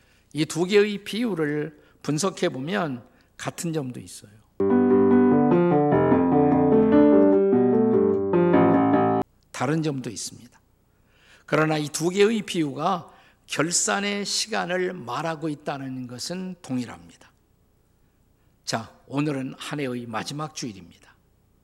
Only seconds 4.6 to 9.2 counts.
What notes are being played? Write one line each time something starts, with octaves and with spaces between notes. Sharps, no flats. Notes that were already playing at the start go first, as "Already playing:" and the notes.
Already playing: G2
B3
G2
B3
D3
F3
D3
F1
F2
D3
F2
A3
D4
G3
G3
B2
A3
G2
G2
F3
A1
A1
A1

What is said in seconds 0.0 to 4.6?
이 두 개의 비유를 분석해 보면 같은 점도 있어요.